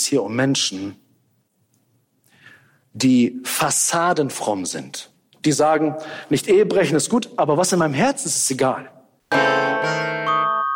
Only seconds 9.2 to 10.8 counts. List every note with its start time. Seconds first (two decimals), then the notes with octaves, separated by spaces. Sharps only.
9.32 C#3 E3 A3 C4 C#4 G6
9.82 D#3 A#4
10.27 C#6 D#6